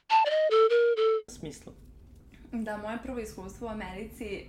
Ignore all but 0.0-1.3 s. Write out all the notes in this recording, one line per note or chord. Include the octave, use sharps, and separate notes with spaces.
A5
D5
D#5
A4
A#4
A4